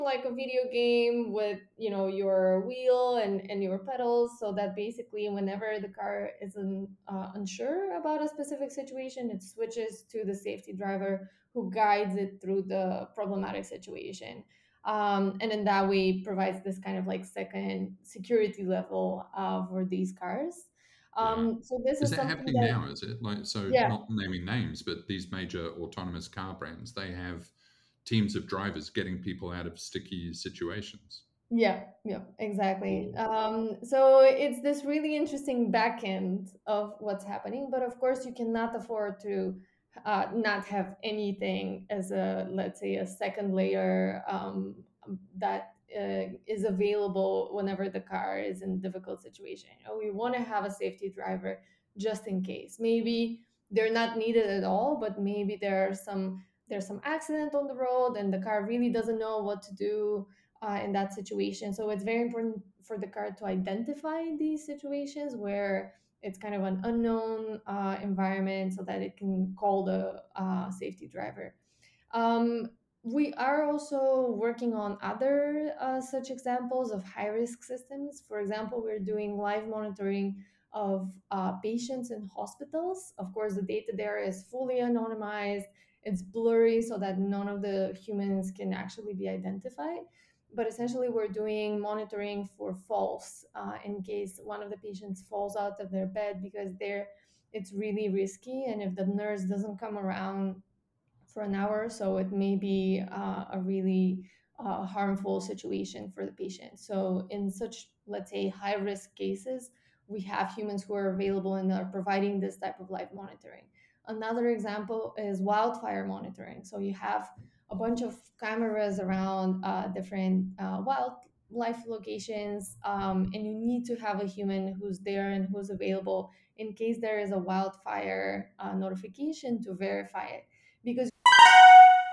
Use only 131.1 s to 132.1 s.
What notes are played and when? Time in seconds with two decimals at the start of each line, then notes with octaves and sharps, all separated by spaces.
131.26 B5
131.32 G6
131.39 A#5
131.45 F#5